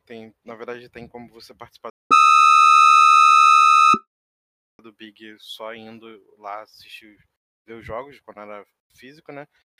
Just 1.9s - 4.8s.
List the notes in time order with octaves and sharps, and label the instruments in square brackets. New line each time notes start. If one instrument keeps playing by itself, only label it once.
[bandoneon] D#6 E6